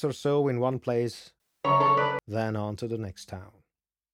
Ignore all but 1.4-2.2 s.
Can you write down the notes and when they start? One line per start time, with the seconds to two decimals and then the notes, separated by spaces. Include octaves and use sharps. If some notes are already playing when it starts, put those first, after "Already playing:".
1.64 F#2 C#3 C#5
1.80 A4 C#5
1.97 B4 D5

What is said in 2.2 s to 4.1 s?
then on to the next town.